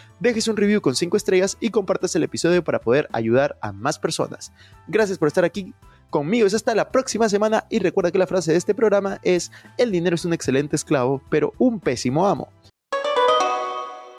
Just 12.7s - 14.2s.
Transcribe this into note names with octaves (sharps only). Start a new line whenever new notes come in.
C#5
D5
B4
D#5
F#4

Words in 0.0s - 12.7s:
dejes un review con 5 estrellas y compartas el episodio para poder ayudar a más personas. Gracias por estar aquí conmigo. Es hasta la próxima semana y recuerda que la frase de este programa es, el dinero es un excelente esclavo, pero un pésimo amo.